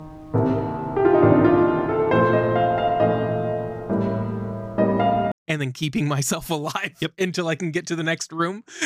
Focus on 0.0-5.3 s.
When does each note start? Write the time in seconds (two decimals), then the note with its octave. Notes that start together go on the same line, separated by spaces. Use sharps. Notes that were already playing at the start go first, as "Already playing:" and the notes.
Already playing: D#3
0.34 C2 C3 D#3 A#3
0.96 G4
1.05 F4
1.14 D#4
1.22 C2 C3 D#3 A#3 D4
1.44 F4
1.89 A4
2.11 A#2 F3 A3 C5
2.33 D#5
2.55 F5
2.78 F5
3.00 A#2 F3 A3 D#5
3.89 A2 G3 A#3
4.78 A2 G3 A#3 D#5
5.00 F5